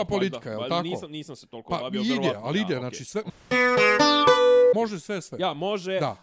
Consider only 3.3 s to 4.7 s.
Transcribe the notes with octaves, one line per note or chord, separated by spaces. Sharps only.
B3
G#3
D4
B4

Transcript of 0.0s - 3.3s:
ne, pa politika, jel pa tako? Nisam, nisam se toliko Pa bavio, ide, verovatno, ali ide, ja, znači okej, sve, okej.